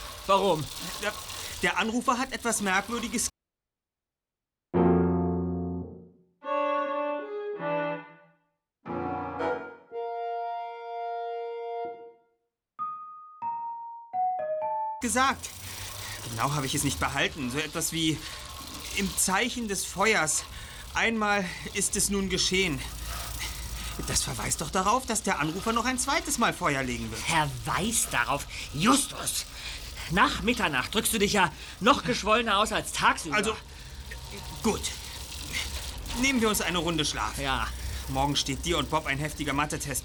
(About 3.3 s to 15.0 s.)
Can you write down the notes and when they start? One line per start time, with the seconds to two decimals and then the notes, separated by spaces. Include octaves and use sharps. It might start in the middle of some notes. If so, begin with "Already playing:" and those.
4.74 F2 F3 F#3 A#3 A4 G5
6.44 D4 C#5
6.88 D4
7.22 G#4
7.57 E3 D4
8.86 F2 A#2 D3 A#3 B3 C#4
9.39 F#2 D3 E3 A#4
9.92 A#4 F5
12.79 D#6
13.42 A#5
14.13 F#5
14.39 D#5
14.62 A5